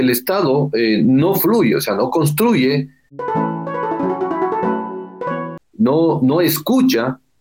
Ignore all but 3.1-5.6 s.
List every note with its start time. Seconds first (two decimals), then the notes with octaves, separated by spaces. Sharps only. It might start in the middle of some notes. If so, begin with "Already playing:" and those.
Already playing: C#3
3.19 B4
3.28 A4
3.35 E3 A3 C#4 B4
3.67 C#5
3.74 B4
3.83 A4
3.91 E4
3.99 F#3 C#4
4.10 F#4
4.21 F#4
4.31 E4
4.42 F#4
4.52 A4
4.63 F#3 A3 C#4 B4
5.21 B4
5.27 E3 B3 C#5